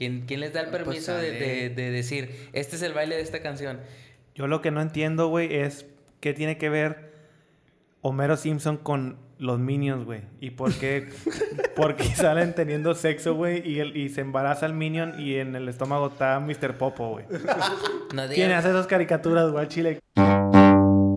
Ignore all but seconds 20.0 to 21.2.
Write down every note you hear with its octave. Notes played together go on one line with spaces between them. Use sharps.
G2
G2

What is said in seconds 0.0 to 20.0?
¿Quién, quién les da el Pues permiso de, sale. de- de decir, este es el baile de esta canción? Yo lo que no entiendo, güey, es qué tiene que ver Homero Simpson con los Minions, güey. Y por qué, por qué salen teniendo sexo, güey, y, el- y se embaraza el Minion y en el estómago está Mr. Popo, güey. No ¿Quién hace esas caricaturas, güey, chile?